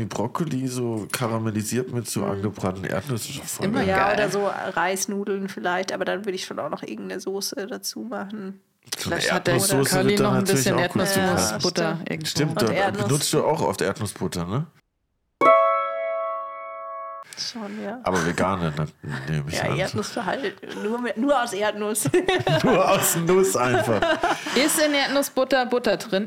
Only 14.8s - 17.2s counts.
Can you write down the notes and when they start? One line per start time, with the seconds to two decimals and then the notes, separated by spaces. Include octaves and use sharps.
15.41 C#5 E5